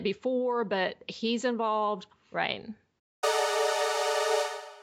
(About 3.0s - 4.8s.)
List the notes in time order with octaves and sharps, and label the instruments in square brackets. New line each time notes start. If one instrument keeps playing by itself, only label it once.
[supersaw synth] G#4 A4 D5 D#5 F#5 A#5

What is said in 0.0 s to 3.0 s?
before, but he's involved. right